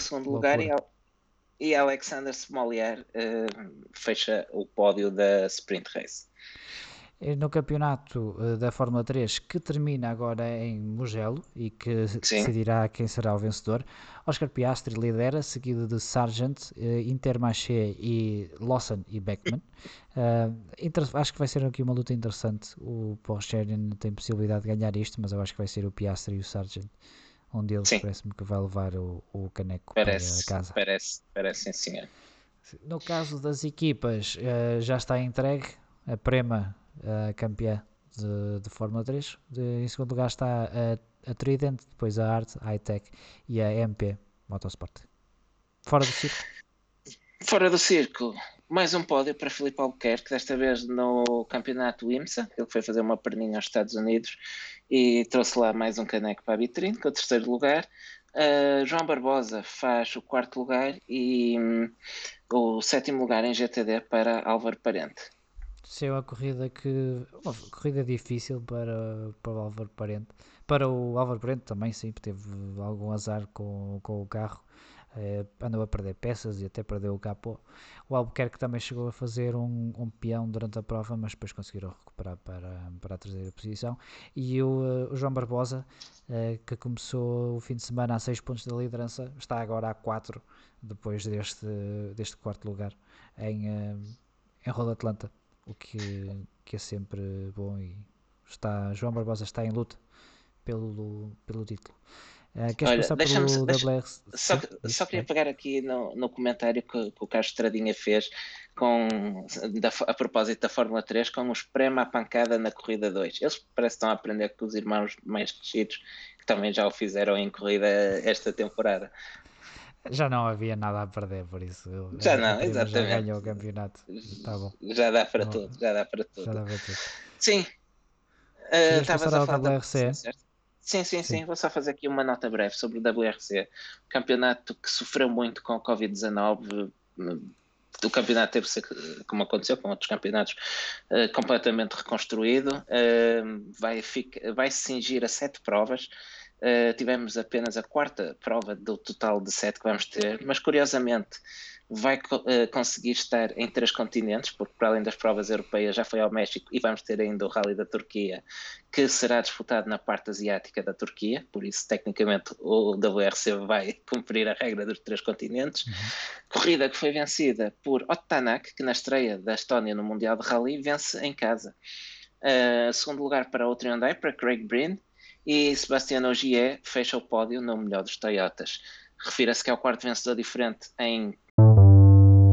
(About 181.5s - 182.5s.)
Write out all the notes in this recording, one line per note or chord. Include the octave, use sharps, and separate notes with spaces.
A2
G2